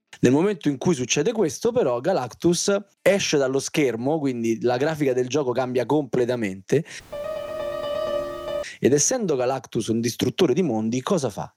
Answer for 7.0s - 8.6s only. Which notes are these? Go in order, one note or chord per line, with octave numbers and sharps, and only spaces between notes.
D5
D#5
D5
D#5
D5
D#5
D5
D#5
D5
D5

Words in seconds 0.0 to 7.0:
Nel momento in cui succede questo, però, Galactus esce dallo schermo, quindi la grafica del gioco cambia completamente.